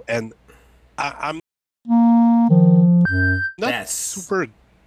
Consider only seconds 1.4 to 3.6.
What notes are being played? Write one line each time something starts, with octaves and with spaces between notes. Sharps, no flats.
A#3
D#3 F3
F#2 G6